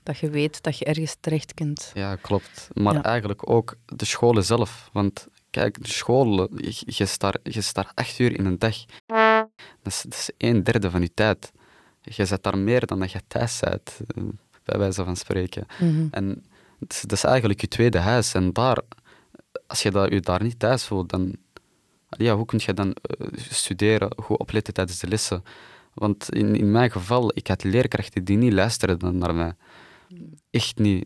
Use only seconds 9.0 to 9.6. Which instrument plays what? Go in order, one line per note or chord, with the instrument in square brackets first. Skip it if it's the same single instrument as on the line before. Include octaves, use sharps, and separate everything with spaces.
[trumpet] A3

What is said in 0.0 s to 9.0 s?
Dat je weet dat je ergens terecht kunt. Ja, klopt. Maar eigenlijk ook de scholen zelf. Want kijk, de scholen, je, je, staat, je staat acht uur in een dag.